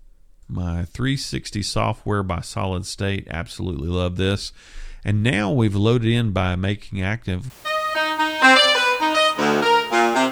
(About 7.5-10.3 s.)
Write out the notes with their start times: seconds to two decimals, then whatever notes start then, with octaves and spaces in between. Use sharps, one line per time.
7.65 D#5
7.95 D#4
8.18 D#4
8.42 C4
8.56 D5
8.75 B4
9.00 D#4
9.15 D#5
9.38 D2
9.63 A#4
9.91 A#2
10.15 C3